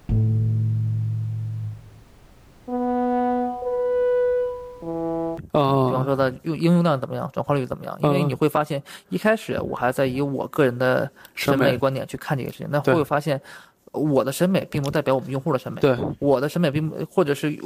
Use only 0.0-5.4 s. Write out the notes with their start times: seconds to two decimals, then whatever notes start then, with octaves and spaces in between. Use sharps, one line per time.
0.09 A2 D#3
2.69 B3
3.63 B4
4.83 E3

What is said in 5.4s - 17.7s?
比方嗯，说的用应用量怎么样，转化率怎么样？因为嗯你会发现，一开始我还在以我个人的审审美美观点去看这个事情，那对会发现我的审美并不代表我们用户的审美，对我的审美并不，或者是